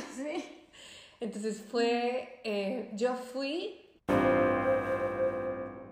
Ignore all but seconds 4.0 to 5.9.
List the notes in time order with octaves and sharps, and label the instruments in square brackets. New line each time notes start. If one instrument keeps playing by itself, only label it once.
[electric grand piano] A1 C4 F4 [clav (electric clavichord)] G2 [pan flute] C5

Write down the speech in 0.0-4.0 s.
¿Sí? Entonces fue, eh, yo fui,